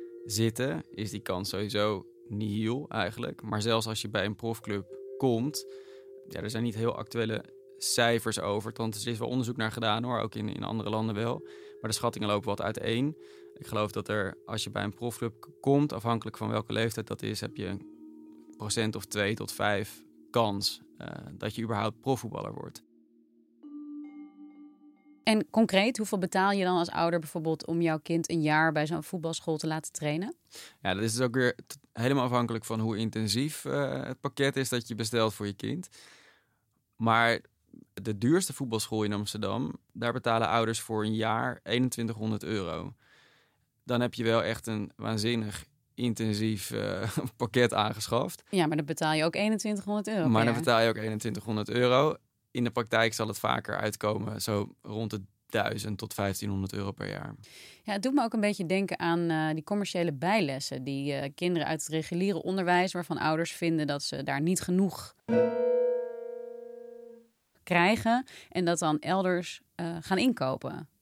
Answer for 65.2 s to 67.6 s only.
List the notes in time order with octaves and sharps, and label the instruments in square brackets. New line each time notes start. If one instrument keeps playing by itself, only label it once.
[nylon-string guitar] A#3 B4 E5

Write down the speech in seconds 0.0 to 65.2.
zitten, is die kans sowieso nihil eigenlijk. Maar zelfs als je bij een profclub komt, ja, er zijn niet heel actuele cijfers over. Want er is wel onderzoek naar gedaan hoor, ook in, in andere landen wel. Maar de schattingen lopen wat uiteen. Ik geloof dat er, als je bij een profclub komt, afhankelijk van welke leeftijd dat is, heb je een procent of twee tot vijf kans uh, dat je überhaupt profvoetballer wordt. En concreet, hoeveel betaal je dan als ouder bijvoorbeeld om jouw kind een jaar bij zo'n voetbalschool te laten trainen? Ja, dat is dus ook weer helemaal afhankelijk van hoe intensief uh, het pakket is dat je bestelt voor je kind. Maar de duurste voetbalschool in Amsterdam, daar betalen ouders voor een jaar 2100 euro. Dan heb je wel echt een waanzinnig intensief uh, pakket aangeschaft. Ja, maar dan betaal je ook 2100 euro. Maar dan betaal je ook 2100 euro. In de praktijk zal het vaker uitkomen, zo rond de 1000 tot 1500 euro per jaar. Ja, het doet me ook een beetje denken aan uh, die commerciële bijlessen. Die uh, kinderen uit het reguliere onderwijs, waarvan ouders vinden dat ze daar niet genoeg